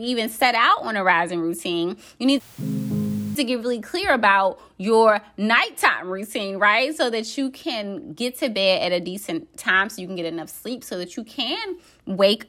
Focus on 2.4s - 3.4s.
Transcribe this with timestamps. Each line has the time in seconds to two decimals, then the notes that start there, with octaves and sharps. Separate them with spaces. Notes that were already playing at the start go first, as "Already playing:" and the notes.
2.58 C3 D#3 G#3 C4
2.90 G#2 D#3 G#3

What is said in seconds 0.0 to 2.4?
even set out on a rising routine, you need